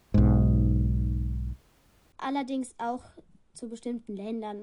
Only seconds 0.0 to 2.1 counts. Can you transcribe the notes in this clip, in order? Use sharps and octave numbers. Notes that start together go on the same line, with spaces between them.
B1 G#2